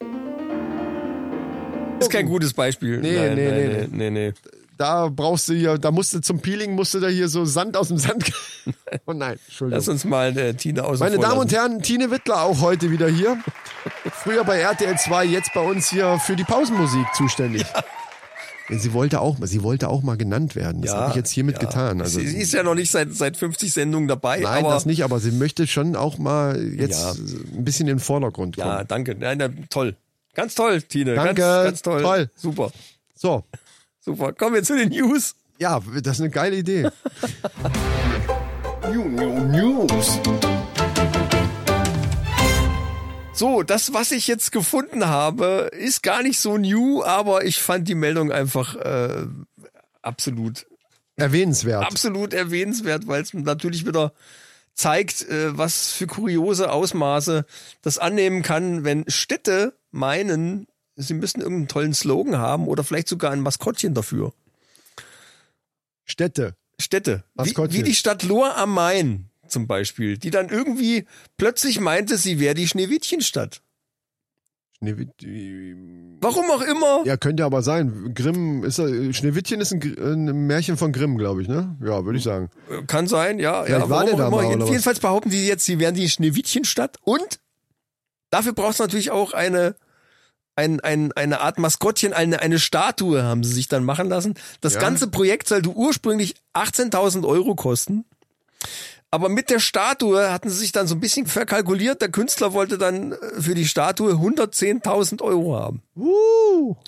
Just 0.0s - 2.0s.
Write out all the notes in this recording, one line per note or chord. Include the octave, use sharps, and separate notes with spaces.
A#3
C4
D4
D#4
F1 D#2 D#3 D4 F4
D#4
D4 F4
D4
C4
F1 D#2 D#3 A#3
C4
A#3 D4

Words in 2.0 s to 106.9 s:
ist kein gutes Beispiel. Nee, nein, nee, nein, nee, nee, nee, nee. Da brauchst du hier, da musst du zum Peeling, musst du da hier so Sand aus dem Sand. oh nein, Entschuldigung. Lass uns mal äh, Tine aus Meine Damen und Herren, Tine Wittler auch heute wieder hier. Früher bei RTL 2, jetzt bei uns hier für die Pausenmusik zuständig. Ja, Sie wollte auch, sie wollte auch mal genannt werden. Das habe ich jetzt hiermit getan. Also, sie, sie ist ja noch nicht seit, seit 50 Sendungen dabei. nein, das nicht, aber sie möchte schon auch mal jetzt Ja. ein bisschen in den Vordergrund kommen. Ja, danke. Nein, nein, toll. Ganz toll, Tine. Danke. Ganz, ganz toll. Toll. Super. So, Super. Kommen wir zu den News. ja, das ist eine geile Idee. So, das, was ich jetzt gefunden habe, ist gar nicht so new, aber ich fand die Meldung einfach äh, absolut Erwähnenswert. absolut erwähnenswert, weil es natürlich wieder zeigt, äh, was für kuriose Ausmaße das annehmen kann, wenn Städte meinen, sie müssen irgendeinen tollen Slogan haben oder vielleicht sogar ein Maskottchen dafür. Städte. Städte. Wie, wie die Stadt Lohr am Main zum Beispiel, die dann irgendwie plötzlich meinte, sie wäre die Schneewittchenstadt. Schneewittchen. Warum auch immer. Ja, könnte aber sein. Grimm ist er, Schneewittchen ist ein, Gr- ein Märchen von Grimm, glaube ich, ne? Ja, würde ich sagen. Kann sein, ja. Vielleicht ja war der da mal, oder was? Jedenfalls behaupten die jetzt, sie wären die Schneewittchenstadt und dafür braucht es natürlich auch eine, ein, ein, eine Art Maskottchen, eine, eine Statue haben sie sich dann machen lassen. Das Ja. ganze Projekt sollte ursprünglich 18.000 Euro kosten. Aber mit der Statue hatten sie sich dann so ein bisschen verkalkuliert. Der Künstler wollte dann äh, für die Statue 110.000 Euro haben. Uh.